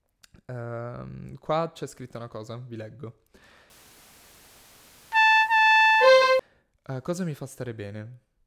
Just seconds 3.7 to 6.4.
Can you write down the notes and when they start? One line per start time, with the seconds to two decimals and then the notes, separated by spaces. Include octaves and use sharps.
5.14 A5
5.51 A5
6.03 C5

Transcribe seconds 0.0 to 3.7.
Uh, qua c'è scritta una cosa, vi leggo.